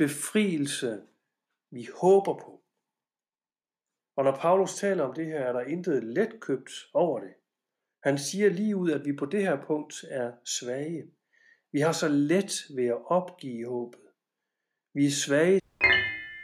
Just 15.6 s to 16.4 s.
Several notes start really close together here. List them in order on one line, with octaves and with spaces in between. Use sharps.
D#7 C7 B6 A6 F#7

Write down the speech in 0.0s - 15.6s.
befrielse, vi håber på. Og når Paulus taler om det her, er der intet letkøbt over det. Han siger lige ud, at vi på det her punkt er svage. Vi har så let ved at opgive håbet. Vi er svage,